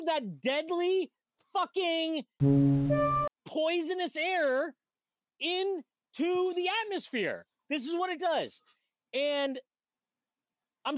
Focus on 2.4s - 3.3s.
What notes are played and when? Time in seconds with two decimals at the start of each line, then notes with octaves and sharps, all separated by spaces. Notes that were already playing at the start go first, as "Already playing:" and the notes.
2.41 C#3
2.90 D5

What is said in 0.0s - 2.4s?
that deadly fucking